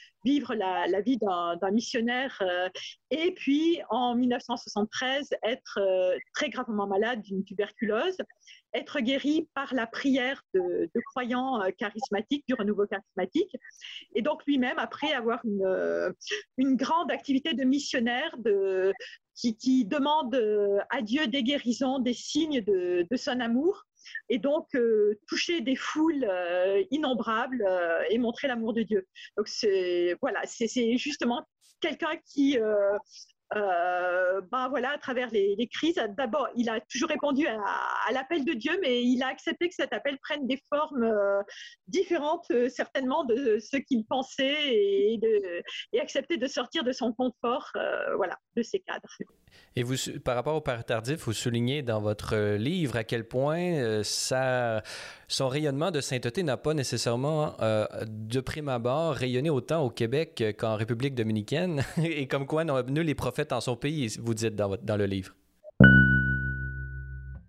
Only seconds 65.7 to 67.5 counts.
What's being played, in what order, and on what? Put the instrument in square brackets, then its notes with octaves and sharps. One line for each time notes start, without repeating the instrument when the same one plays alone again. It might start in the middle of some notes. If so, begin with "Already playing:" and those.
[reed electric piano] C2 F#6